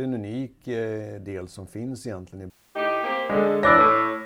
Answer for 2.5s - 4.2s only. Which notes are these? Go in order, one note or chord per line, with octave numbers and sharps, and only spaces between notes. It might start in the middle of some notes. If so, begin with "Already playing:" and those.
A2 D#4 G4
A#3 C4 G4
D3 G#3
E3 D4 C#5 D6 E6 A#6
A2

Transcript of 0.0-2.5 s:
en unik eh, del som finns egentligen